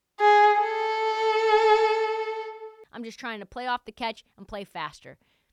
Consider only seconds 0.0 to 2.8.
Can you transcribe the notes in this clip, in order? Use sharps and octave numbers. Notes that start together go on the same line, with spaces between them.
G#4
A4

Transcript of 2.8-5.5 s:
I'm just trying to play off the catch and play faster.